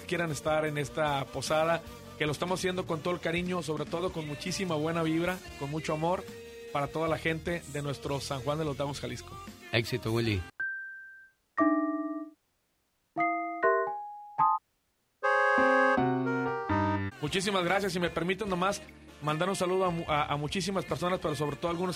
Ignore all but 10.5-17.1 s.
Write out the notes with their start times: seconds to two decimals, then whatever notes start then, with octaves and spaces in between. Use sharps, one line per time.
10.60 G6
11.58 D4 D#4 E5 D6 A#6
13.16 E4 F5 D#6 C7
13.63 G4 A#4 E5 C6 F#6 A#6
13.87 G#5
14.38 G#5 A5 C6 D#6
15.23 G#4 C5 C#5
15.58 C4
15.97 C3 F#4 F#5
16.25 A#4
16.46 G4 A#4
16.69 G2 D#4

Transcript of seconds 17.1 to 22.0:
Muchísimas gracias. Si me permiten nomás mandar un saludo a, mu- a- a muchísimas personas, pero sobre todo a algunos